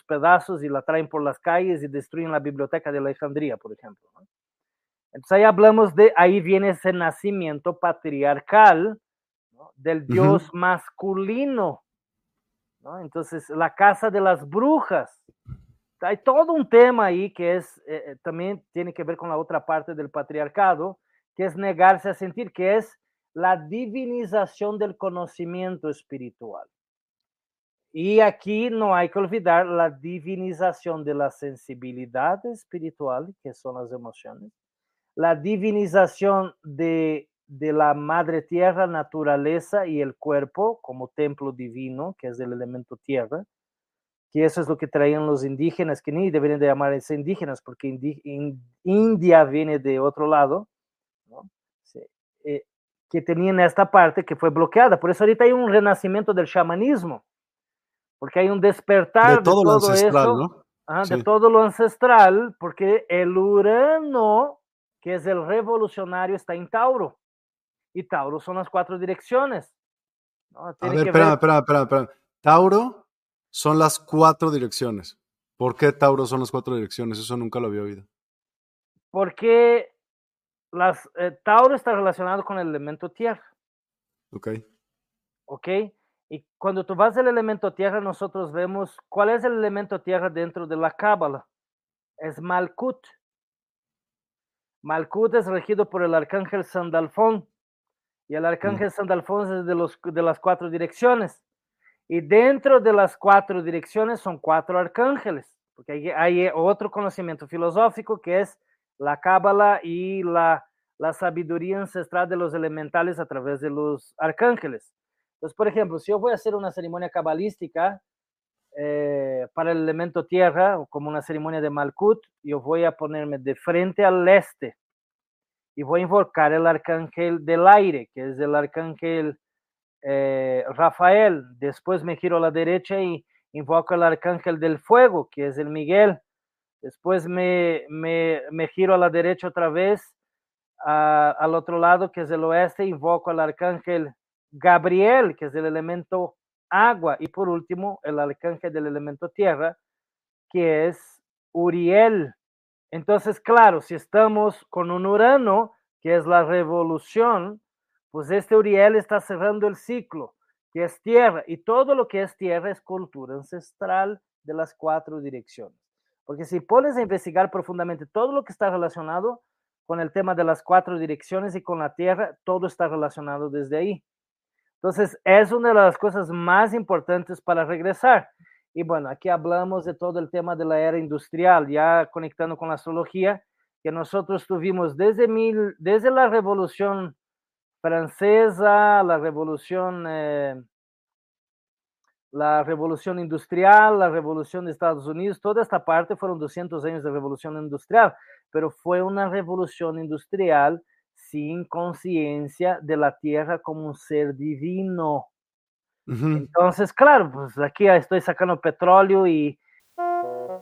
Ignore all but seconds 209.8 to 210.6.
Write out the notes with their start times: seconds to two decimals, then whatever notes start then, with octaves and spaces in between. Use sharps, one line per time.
209.98 F4
210.23 B2
210.48 F#3